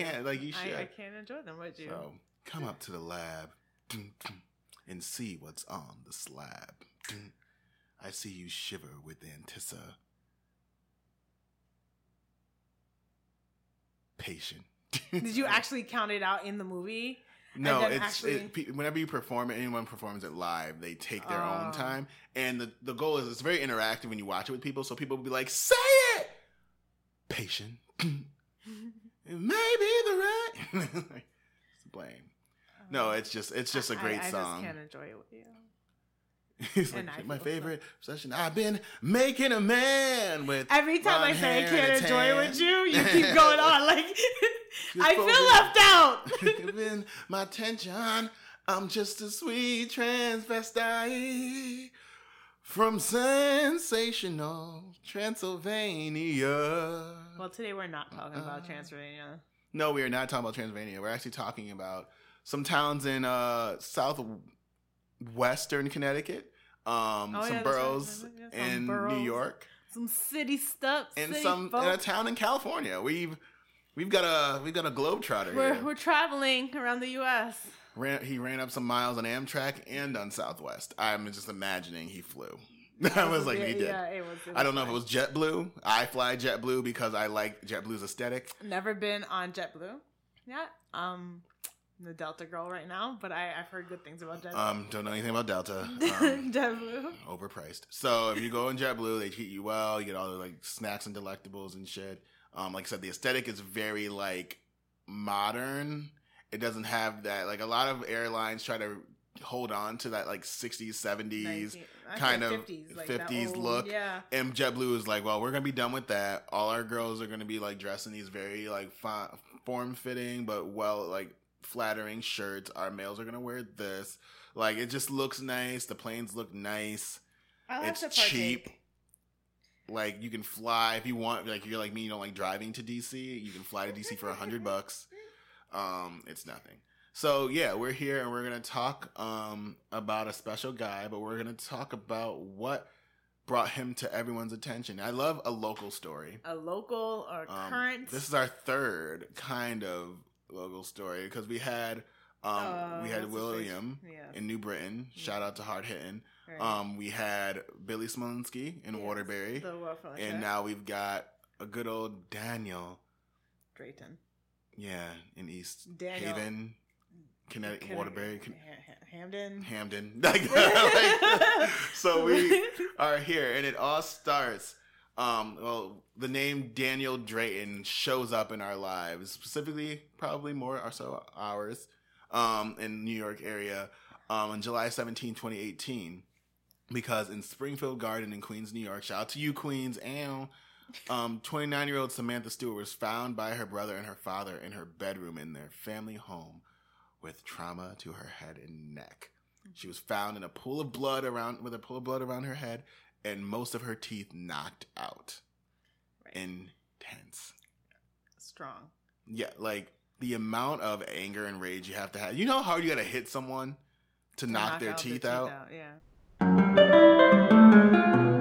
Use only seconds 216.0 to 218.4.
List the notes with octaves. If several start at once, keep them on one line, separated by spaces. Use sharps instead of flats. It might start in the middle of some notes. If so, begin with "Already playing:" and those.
F#2
G3
D5
E4
C5
G3
A3
G#3
F4
B2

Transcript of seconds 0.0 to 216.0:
can't, like, you should. I, I can't enjoy them with you. So come up to the lab and see what's on the slab. I see you shiver with antissa. Patient. Did you actually count it out in the movie? No, it's actually- it, whenever you perform it, anyone performs it live, they take their Oh. own time, and the the goal is it's very interactive when you watch it with people. So people will be like, "Say it, patient." Maybe the right. it's blame. No, it's just it's just a great I, I song. just can't enjoy it with you. He's And like, my favorite obsession. I've been making a man with Every time I say I can't enjoy it with you, you keep going on. Like I feel left out. Giving my attention. I'm just a sweet transvestite from sensational Transylvania. well, today we're not talking Uh. about Transylvania. No, we are not talking about Transylvania. We're actually talking about some towns in uh southwestern Connecticut, um, Oh, some yeah, boroughs right. Yeah, some in boroughs. New York, Some city stuff. and city some folk. in a town in California. We've we've got a we've got a globetrotter we're here. we're traveling around the U.S. Ran, he ran up some miles on Amtrak and on Southwest. I'm just imagining he flew. I was like, yeah, he did. yeah, it was- it I don't know was if it was JetBlue. I fly JetBlue because I like JetBlue's aesthetic. Never been on JetBlue. Yeah. Um, the Delta girl right now, but I I've heard good things about Jet Um, don't know anything about Delta. Um, JetBlue. overpriced. So if you go in JetBlue, they treat you well. You get all the like snacks and delectables and shit. Um, like I said, the aesthetic is very like modern. It doesn't have that like a lot of airlines try to hold on to that like 60s, 70s Nineteen- kind of 50s, like 50s old- look. yeah. And JetBlue is like, well, we're gonna be done with that. All our girls are gonna be like dressed in these very like fa- form fitting but well like flattering shirts. Our males are gonna wear this. Like it just looks nice. The planes look nice. I'll It's to cheap. Like you can fly if you want. Like you're like me, you don't like driving to DC. You can fly to DC for a hundred bucks. Um, it's nothing. So yeah, we're here and we're gonna talk um about a special guy, but we're gonna talk about what brought him to everyone's attention. I love a local story. A local or Um, current. This is our third kind of local story because we had um Uh, we had William? Yeah. in New Britain. Shout out to Hard Hitting. Right. Um, we had Billy Smolinski in Waterbury, the Waterbury. and now we've got a good old Daniel. Drayton. Yeah, in East Daniel. Haven, Connecticut, Waterbury, Con- Ha- Ha- Hamden. Hamden. Like- so we are here, and it all starts. Um, well, the name Daniel Drayton shows up in our lives, specifically, probably more or so ours, um, in New York area, um, on July 17, 2018. Because in Springfield Garden in Queens, New York, shout out to you, Queens, and Um, 29 year old Samantha Stewart was found by her brother and her father in her bedroom in their family home with trauma to her head and neck. She was found in a pool of blood around with a pool of blood around her head and most of her teeth knocked out. Right. Intense. Strong. Yeah, like the amount of anger and rage you have to have. You know how hard you got to hit someone to knock, knock their out their teeth, teeth out? out, yeah.